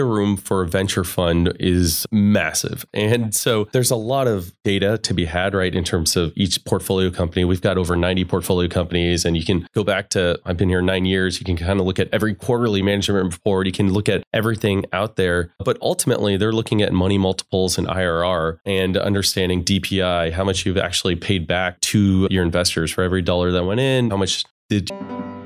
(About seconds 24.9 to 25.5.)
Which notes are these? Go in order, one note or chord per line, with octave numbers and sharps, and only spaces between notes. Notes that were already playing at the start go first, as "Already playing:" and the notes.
Already playing: G3
G2
B3
G2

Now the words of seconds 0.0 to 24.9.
room for a venture fund is massive. And so there's a lot of data to be had, right, in terms of each portfolio company. We've got over 90 portfolio companies, and you can go back to, I've been here nine years. You can kind of look at every quarterly management report. You can look at everything out there. But ultimately, they're looking at money multiples and IRR and understanding DPI, how much you've actually paid back to your investors for every dollar that went in, how much did